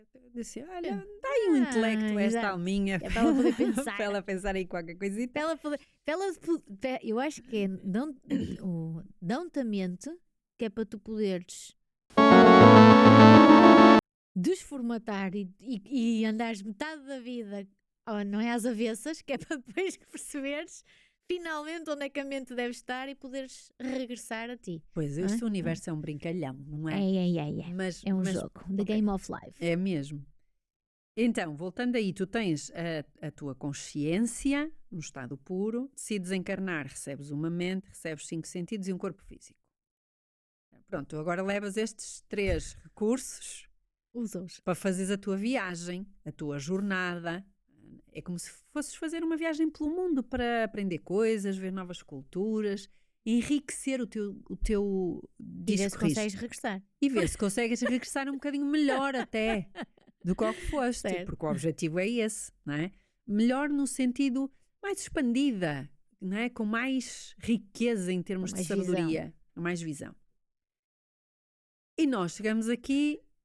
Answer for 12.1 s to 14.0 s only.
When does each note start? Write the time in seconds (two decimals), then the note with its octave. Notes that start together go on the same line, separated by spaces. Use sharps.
12.17 A3 C#4
12.30 F#3 A#3
12.43 A3 C#4
12.60 A2 B3
12.76 A3
12.90 C#4
13.05 A2 C4
13.19 A3 D4
13.29 E4
13.34 C#4 D#4
13.48 A3 D#4
13.59 F4
13.63 C#4 E4
13.77 A3 F4